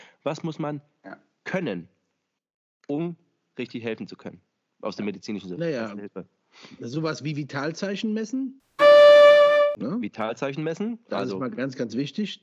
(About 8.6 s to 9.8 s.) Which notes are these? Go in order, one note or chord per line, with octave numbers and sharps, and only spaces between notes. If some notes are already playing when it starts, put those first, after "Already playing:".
D5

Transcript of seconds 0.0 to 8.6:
Was muss man Ja. können, um richtig helfen zu können? Aus der medizinischen Sicht. Naja. Sowas wie Vitalzeichen messen.